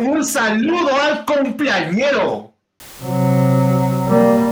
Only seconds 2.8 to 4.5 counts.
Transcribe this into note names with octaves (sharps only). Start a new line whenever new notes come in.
C3 F#3
G3 A#3